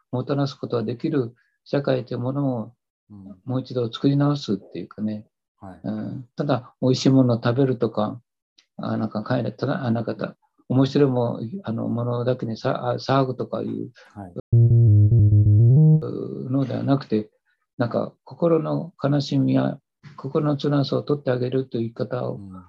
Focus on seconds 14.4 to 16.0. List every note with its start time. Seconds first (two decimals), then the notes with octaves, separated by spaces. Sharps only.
14.53 A#2
14.70 A#2
14.87 G#2
15.11 A#2
15.19 G#2
15.32 G#2
15.46 G#2
15.59 A#2
15.70 C3
15.76 D#3